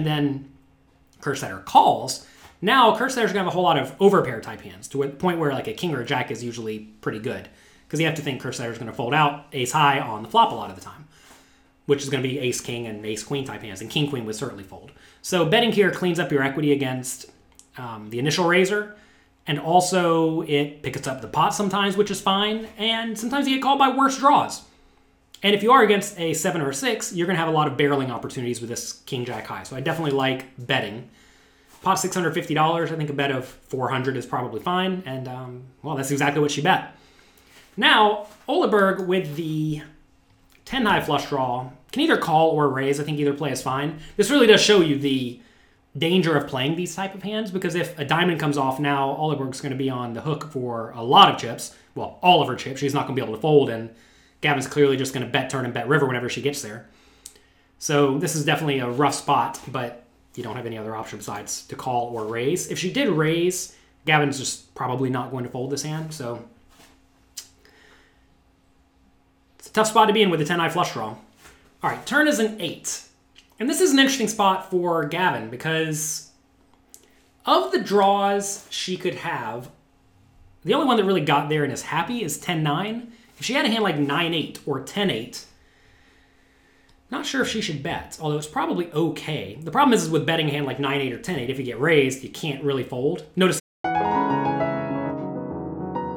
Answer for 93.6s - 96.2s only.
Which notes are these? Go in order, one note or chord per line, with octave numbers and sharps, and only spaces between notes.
E3 F#5
G#5
G#3 A#5
A#5
C#4 B5
C#3 A#5
E3 G#5
G#3 E5
C#4
C#3 C#5
D#3 D#5
F#3
B3
E2
D#3
F#3
B3 A#5